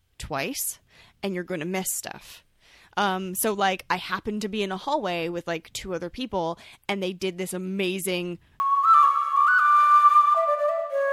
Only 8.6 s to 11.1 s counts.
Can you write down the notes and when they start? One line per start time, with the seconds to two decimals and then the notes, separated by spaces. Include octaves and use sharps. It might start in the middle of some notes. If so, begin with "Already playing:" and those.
Already playing: C#6
8.84 E6
8.94 D6
9.03 C#6
9.37 D6
9.48 F#6
9.59 D6
10.36 E5
10.47 D5
10.58 D5
10.69 E5
10.91 C#5